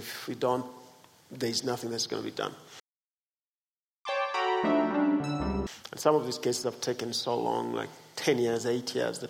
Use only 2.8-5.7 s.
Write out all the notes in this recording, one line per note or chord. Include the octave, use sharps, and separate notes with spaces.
C#5 G5 A5 C6 D6
F#4 A4 G5 A#5 B5
F3 A3 D4 D#4 E5
G3 C#4 D4
D3 E6
C#2 C3 G3